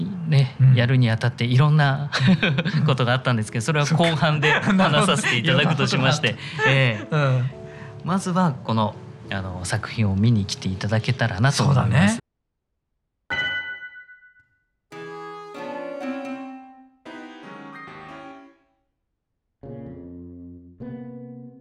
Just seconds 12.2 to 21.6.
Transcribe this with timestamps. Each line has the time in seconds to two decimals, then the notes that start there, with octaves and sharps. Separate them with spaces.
13.30 F#6 B6 F#7
14.92 E3 G#4
15.54 F3 B3 C#4 D4
16.00 C4 E4 F#5
16.25 C4
17.05 B3 D#4 E4 G4 B4 C5
17.43 D#3 F#3 G#3 C#4
17.72 D6 D#6 G6 A#6 C7
17.87 G#1 D#2 F#4 G4
18.09 C#4 E4 G5
19.63 A#2 C#3
19.86 F2
20.80 C3 A#3 B3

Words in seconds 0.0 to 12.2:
ね、うん、やるにあたっていろんなことがあったんですけどそれは後半で 話させていただくとしまして、えー、うん、まずはこのあの作品を見に来ていただけたらなと思います。